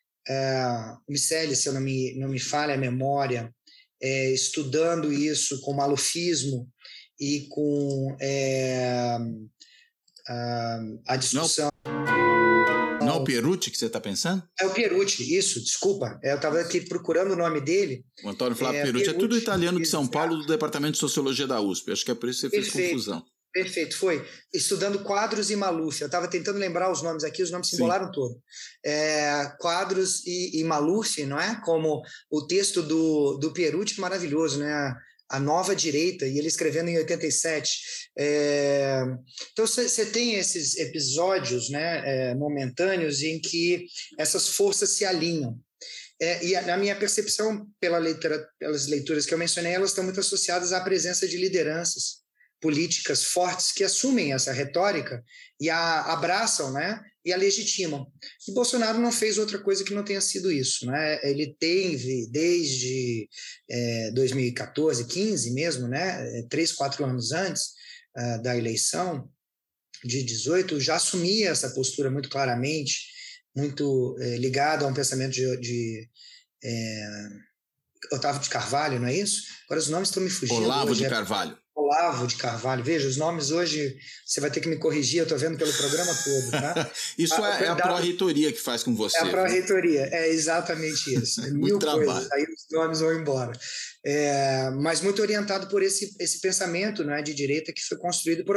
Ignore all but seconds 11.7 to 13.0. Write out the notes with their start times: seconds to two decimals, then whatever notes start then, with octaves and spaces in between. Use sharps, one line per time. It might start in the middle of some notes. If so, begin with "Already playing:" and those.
11.85 C#3 A#3 D4
12.06 D2 A2 F4 B4
12.67 A#3 D#4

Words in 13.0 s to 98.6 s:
Não, não é o Perucci que você está pensando? É o Perucci, isso, desculpa. É, eu estava aqui procurando o nome dele. O Antônio Flávio é, Perucci, Perucci, é tudo italiano de São Paulo, do Departamento de Sociologia da USP. Acho que é por isso que você fez Perfeito. confusão. Perfeito, foi. Estudando quadros e Maluf. Eu estava tentando lembrar os nomes aqui, os nomes se embolaram todo. É, quadros e, e Maluf, não é? Como o texto do, do Perucci maravilhoso, né? A nova direita, e ele escrevendo em 87. É, então você tem esses episódios né, é, momentâneos em que essas forças se alinham. É, e na minha percepção, pela leitura, pelas leituras que eu mencionei, elas estão muito associadas à presença de lideranças políticas fortes que assumem essa retórica e a abraçam, né, e a legitimam. E Bolsonaro não fez outra coisa que não tenha sido isso, né? Ele teve desde é, 2014, 15 mesmo, né, é, três, quatro anos antes uh, da eleição de 18, já assumia essa postura muito claramente, muito é, ligado a um pensamento de, de é, Otávio de Carvalho, não é isso? Agora os nomes estão me fugindo. Olavo de é Carvalho. Olavo de Carvalho. Veja, os nomes hoje, você vai ter que me corrigir, eu estou vendo pelo programa todo, tá? isso a, é, é a pró-reitoria que faz com você. É a pró-reitoria, é exatamente isso. É mil trabalho. coisas, aí os nomes vão embora. É, mas muito orientado por esse, esse pensamento né, de direita que foi construído por